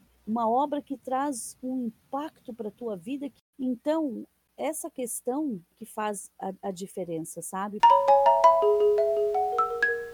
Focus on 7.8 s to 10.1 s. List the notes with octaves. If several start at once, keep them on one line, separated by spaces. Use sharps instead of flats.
A#5
C#5 B5
C#5 G#5
E5 A#5
E5 B5
G#4
G#4
E5
G#4
F#5
A#4
E6
A#4
G#6
A#4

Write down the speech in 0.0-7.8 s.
uma obra que traz um impacto para a tua vida. Então, essa questão que faz a, a diferença, sabe?